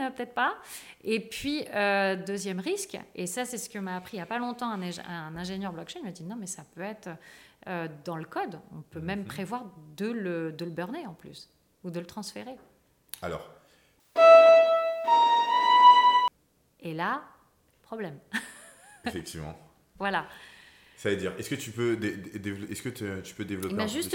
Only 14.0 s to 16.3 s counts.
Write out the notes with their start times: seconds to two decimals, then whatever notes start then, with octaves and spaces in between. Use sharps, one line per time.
14.17 E5
15.06 A#5
15.51 B5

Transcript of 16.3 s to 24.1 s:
Et là, problème. Effectivement. voilà. Ça veut dire, est-ce que tu peux, est-ce que tu peux développer Il m'a juste